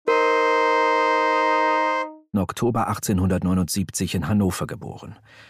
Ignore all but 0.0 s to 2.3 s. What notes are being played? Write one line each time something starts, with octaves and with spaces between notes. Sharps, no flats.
D#4 A#4 C5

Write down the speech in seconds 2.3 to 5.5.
Oktober 1879 in Hannover geboren.